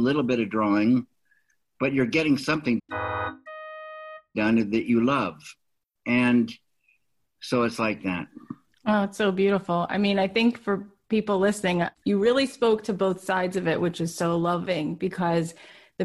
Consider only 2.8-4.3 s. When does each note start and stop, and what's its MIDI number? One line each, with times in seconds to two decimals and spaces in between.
2.91 3.27 41
2.91 3.27 44
2.91 3.27 71
2.91 3.27 75
2.91 3.27 87
3.46 4.16 75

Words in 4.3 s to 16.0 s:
done that you love, and so it's like that. Oh, it's so beautiful. I mean, I think for people listening, you really spoke to both sides of it, which is so loving because the